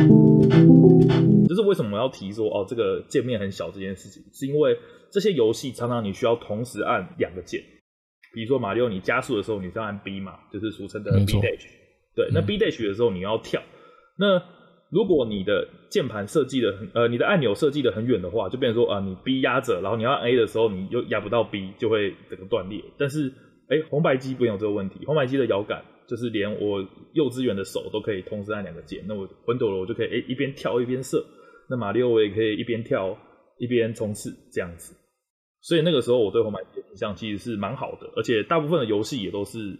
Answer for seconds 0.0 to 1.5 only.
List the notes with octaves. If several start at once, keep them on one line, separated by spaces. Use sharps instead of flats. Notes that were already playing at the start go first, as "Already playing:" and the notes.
Already playing: C3 D#3
A3
C3
C3
E3
C4
F#4
C3
E3
G#3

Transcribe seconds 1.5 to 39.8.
就是为什么我要提说哦，这个界面很小这件事情，是因为这些游戏常常你需要同时按两个键，比如说马里奥，你加速的时候你是要按 B 嘛，就是俗称的 B dash。对，那 B dash 的时候你要跳，嗯、那。如果你的键盘设计的很，呃，你的按钮设计的很远的话，就变成说啊，你 B 压着，然后你要按 A 的时候，你又压不到 B，就会整个断裂。但是，哎、红白机不用这个问题，红白机的摇杆就是连我幼稚园的手都可以同时按两个键。那我魂斗罗我就可以哎、一边跳一边射，那马里奥我也可以一边跳一边冲刺这样子。所以那个时候我对红白机的印象其实是蛮好的，而且大部分的游戏也都是